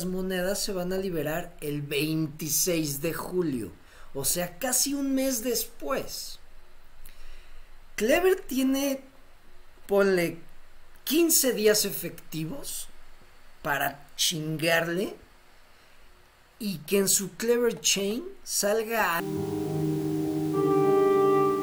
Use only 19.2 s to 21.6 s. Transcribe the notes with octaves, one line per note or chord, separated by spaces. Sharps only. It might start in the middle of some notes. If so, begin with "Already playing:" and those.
Already playing: D#3 G3
G#2
D#3
D#3
D#3
D3 G4
G#3
D3